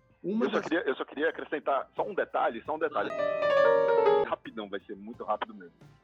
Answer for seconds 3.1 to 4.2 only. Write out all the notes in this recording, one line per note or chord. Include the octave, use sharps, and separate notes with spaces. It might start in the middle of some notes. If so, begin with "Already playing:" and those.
Already playing: D#5 E5
D5
D5
C#5
D5
A#4
A#4
A4
G#4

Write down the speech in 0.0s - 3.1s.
Uma eu, só queria, eu só queria acrescentar só um detalhe, só um detalhe,